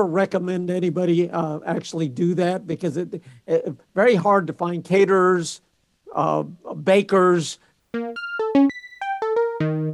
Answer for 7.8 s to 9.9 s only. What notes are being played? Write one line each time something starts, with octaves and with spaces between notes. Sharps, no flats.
A#3
F6
A4
C#4
B6
G5
A4
A#4
D#3